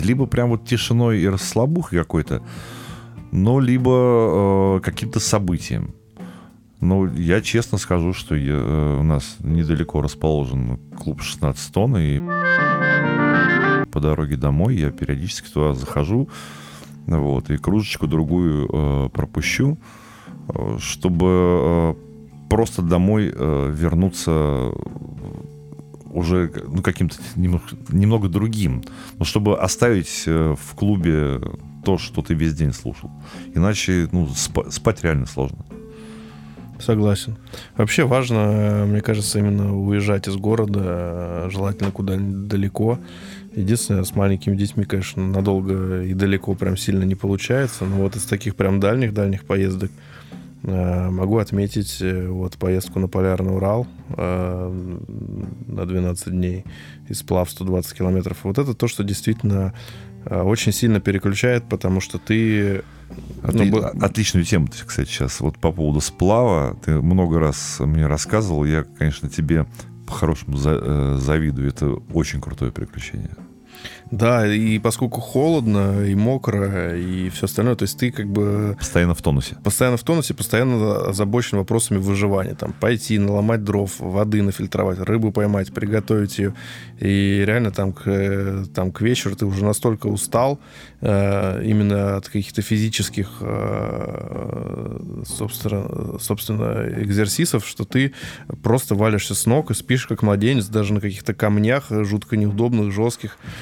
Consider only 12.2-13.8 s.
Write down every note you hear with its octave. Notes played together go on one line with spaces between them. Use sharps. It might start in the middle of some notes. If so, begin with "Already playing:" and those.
Already playing: F3
D5
C5
D3 D5
F3
D3 C5
D3
A#2 A#4
D3 D4
F3 C4
D3 F4
C3 F4
D3 G4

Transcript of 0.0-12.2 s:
Либо прям вот тишиной и расслабухой какой-то, но либо э, каким-то событием. Но я честно скажу, что я, э, у нас недалеко расположен клуб 16 тонн, и